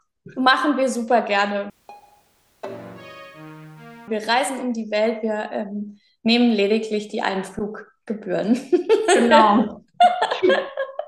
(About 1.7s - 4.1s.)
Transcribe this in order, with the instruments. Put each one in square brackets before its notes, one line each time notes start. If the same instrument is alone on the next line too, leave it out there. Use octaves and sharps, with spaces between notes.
[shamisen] G#5
[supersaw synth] F#2 A#2 E3 [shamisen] G3 C#4 E5
[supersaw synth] C#5 D#5
D#3
A#3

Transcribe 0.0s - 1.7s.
Machen wir super gerne.